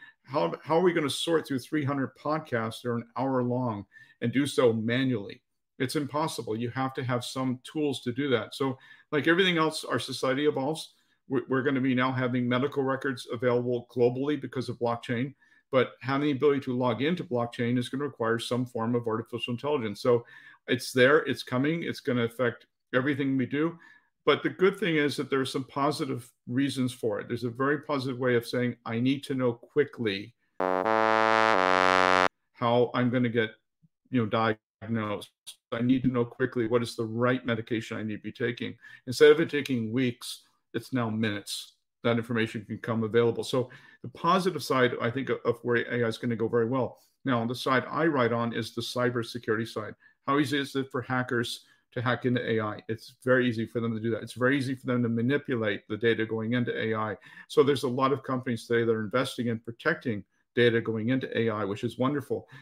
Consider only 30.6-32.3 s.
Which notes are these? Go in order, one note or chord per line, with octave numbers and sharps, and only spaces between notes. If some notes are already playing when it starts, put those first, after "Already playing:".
Already playing: F#2
A2
F#2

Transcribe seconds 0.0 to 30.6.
How, how are we going to sort through 300 podcasts that are an hour long and do so manually? It's impossible. You have to have some tools to do that. So, like everything else, our society evolves. We're, we're going to be now having medical records available globally because of blockchain but having the ability to log into blockchain is going to require some form of artificial intelligence. So it's there, it's coming, it's going to affect everything we do. But the good thing is that there are some positive reasons for it. There's a very positive way of saying, I need to know quickly